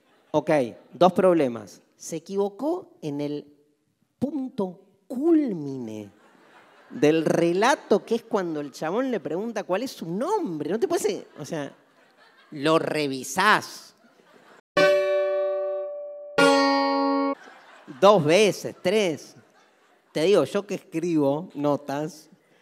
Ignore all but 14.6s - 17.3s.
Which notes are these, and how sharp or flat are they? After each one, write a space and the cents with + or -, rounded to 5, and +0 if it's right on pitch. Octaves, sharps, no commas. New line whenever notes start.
F#4 +35 D5 -10
C#4 +0 A#4 +0